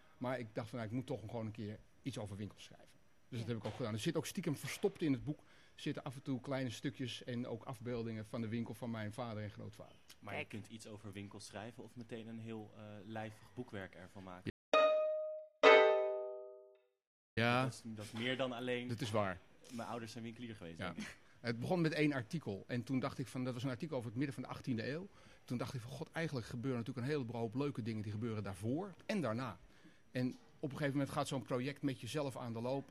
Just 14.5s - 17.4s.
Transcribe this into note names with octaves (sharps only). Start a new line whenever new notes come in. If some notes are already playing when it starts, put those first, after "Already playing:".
D#5
G4 A4 B4 D#5